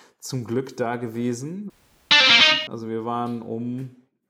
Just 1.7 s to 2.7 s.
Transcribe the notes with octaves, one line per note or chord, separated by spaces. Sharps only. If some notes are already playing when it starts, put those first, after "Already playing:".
D4
C4
A#3
D#4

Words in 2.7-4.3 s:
Also wir waren um,